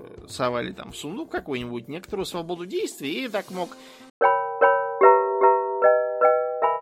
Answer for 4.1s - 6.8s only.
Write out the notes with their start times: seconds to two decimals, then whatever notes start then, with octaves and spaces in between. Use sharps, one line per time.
4.21 A#4 C#5 G5 B5
4.61 A#4 C#5 G5 B5
5.01 G4 B4 E5 A#5
5.41 G4 B4 E5 A#5
5.82 B4 D#5 G5
6.21 B4 D#5 G5
6.62 A#4 E5 G#5 B5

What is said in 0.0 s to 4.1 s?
совали там в сундук какой-нибудь, некоторую свободу действий и так мог,